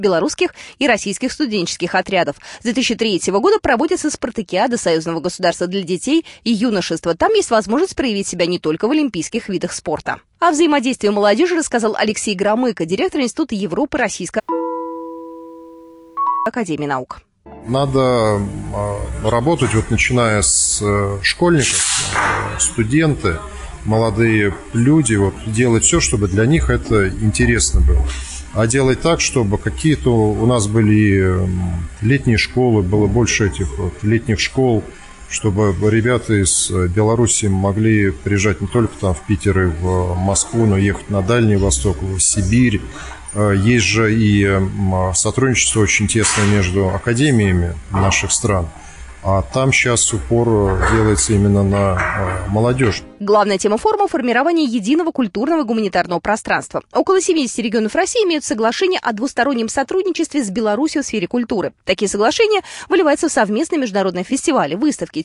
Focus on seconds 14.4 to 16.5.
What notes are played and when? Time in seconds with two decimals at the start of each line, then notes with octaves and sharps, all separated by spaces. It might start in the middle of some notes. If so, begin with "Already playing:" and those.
14.49 E4 B4 B5
16.17 C#6
16.27 B5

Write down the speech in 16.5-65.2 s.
Академии Наук. Надо а, работать, вот начиная с э, школьников, э, студенты, молодые люди, вот делать все, чтобы для них это интересно было. А делать так, чтобы какие-то у нас были летние школы, было больше этих вот летних школ, чтобы ребята из э, Беларуси могли приезжать не только там в Питер и в Москву, но ехать на Дальний Восток, в Сибирь. Э, есть же и сотрудничество очень тесное между академиями наших стран. А там сейчас упор делается именно на э, молодежь. Главная тема форума– формирование единого культурного гуманитарного пространства. Около 70 регионов России имеют соглашение о двустороннем сотрудничестве с Беларусью в сфере культуры. Такие соглашения выливаются в совместные международные фестивали, выставки,